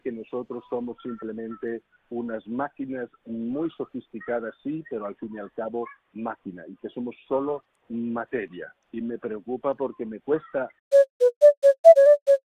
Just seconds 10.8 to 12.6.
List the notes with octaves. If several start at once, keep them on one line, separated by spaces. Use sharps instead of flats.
C#5
B4
D5
C#5
E5
C#5
D5
C#5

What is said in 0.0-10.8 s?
que nosotros somos simplemente unas máquinas muy sofisticadas, sí, pero al fin y al cabo máquina, y que somos solo materia. Y me preocupa porque me cuesta